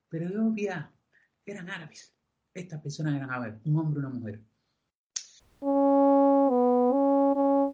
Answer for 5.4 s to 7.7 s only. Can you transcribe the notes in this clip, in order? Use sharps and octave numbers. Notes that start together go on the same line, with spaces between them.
C#4
B3
C#4
C#4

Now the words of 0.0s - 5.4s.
Pero yo vi eran árabes, estas personas eran árabes, un hombre y una mujer.